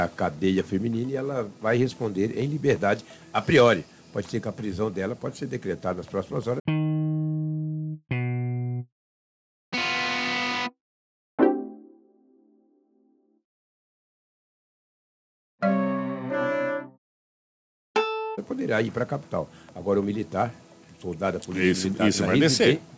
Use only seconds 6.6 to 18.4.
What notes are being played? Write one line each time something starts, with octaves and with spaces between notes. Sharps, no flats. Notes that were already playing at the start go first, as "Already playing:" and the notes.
D#3
B2
B3 F4
A3 C4 D4 E4 F#4 G4
C3 G3 C#5 D5
D4 E4 C#5
A4